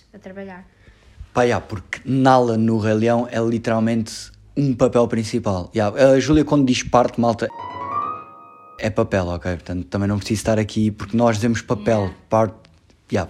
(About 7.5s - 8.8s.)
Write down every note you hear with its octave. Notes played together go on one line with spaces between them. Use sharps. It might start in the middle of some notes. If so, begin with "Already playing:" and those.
Already playing: A#5
B5
B5
C#6
D6
D#6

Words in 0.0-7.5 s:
a trabalhar. Pá, yeah, porque Nala no Rei Leão é literalmente um papel principal. Yeah, a Júlia, quando diz parte, malta,